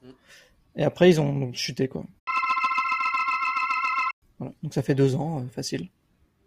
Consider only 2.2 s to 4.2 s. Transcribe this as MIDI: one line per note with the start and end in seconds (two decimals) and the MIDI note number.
2.27 4.10 84
2.27 4.10 88